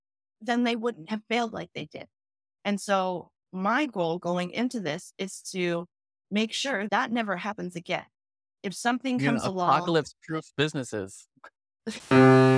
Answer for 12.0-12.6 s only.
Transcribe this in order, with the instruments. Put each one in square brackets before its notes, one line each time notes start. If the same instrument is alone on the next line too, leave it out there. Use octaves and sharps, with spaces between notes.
[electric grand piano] C3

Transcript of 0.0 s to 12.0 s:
then they wouldn't have failed like they did. And so my goal going into this is to make sure that never happens again. If something you comes know, along, apocalypse proof businesses.